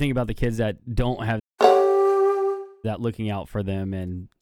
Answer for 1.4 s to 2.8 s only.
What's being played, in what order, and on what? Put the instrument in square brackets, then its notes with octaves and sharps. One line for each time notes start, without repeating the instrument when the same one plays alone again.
[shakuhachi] G4 [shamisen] A4 C#5 F#5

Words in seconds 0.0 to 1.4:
think about the kids that don't have